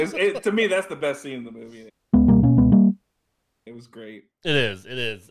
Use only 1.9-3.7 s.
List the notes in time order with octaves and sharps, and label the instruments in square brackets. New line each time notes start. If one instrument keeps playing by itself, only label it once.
[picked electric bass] C#2 G#3 B3
B2 G3 A#3
B2 A#3 C#4
C#2 G#3 B3
G3 A#3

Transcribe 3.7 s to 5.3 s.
It was great. It is. It is.